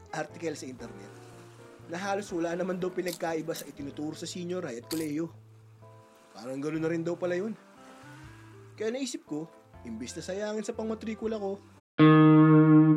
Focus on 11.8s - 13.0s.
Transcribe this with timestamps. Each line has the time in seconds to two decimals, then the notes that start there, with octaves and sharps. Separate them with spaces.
11.99 D#3